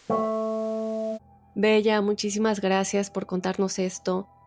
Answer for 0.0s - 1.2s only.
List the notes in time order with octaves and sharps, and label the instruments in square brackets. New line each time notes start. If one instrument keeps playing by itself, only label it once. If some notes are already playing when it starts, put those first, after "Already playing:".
[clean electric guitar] A3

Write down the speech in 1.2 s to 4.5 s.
Bella, muchísimas gracias por contarnos esto.